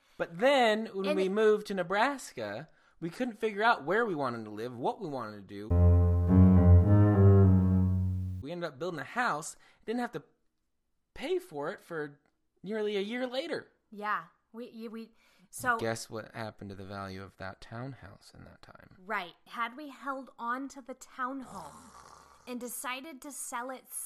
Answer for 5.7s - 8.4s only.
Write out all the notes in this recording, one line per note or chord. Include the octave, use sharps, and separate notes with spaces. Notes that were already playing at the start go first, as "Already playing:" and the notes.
Already playing: F2
F#2
F2
G#2
G2
F#2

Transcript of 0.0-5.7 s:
But then when And we it- moved to Nebraska, we couldn't figure out where we wanted to live, what we wanted to do.